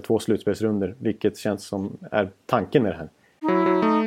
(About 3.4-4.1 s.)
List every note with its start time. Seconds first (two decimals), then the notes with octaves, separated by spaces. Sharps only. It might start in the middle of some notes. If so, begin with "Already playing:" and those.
3.42 D#4
3.48 F#3 E4
3.66 F#3
3.82 A3 D#4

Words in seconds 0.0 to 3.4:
två slutspelsrunder. Vilket känns som är tanken med det här.